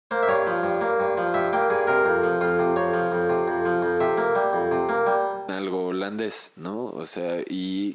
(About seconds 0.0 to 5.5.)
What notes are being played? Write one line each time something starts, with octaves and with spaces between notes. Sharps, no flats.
A#3 C5
E5
G2 C#5
F3
G2
A#3
G2
F3
G2 E5
A#3 G5
G2 G#4
C3 A#4
F2
F3
F2 F4
C3
F2 C#5
F3
F2
C3
F2
F3
F2
C3 E5
A#3
G3
F2
C3
A#3
G3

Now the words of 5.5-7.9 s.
algo holandés, ¿no? O sea, y